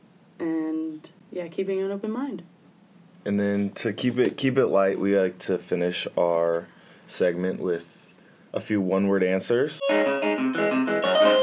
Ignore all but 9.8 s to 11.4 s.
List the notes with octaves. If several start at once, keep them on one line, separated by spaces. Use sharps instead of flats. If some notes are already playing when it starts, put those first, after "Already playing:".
Already playing: C#5
G#3 D#4
C#3
G#3 D#4
C3
E3 G#3
C3
E3 G#3
F#2 C#5
D#5
C#3 G#3 D#4 C5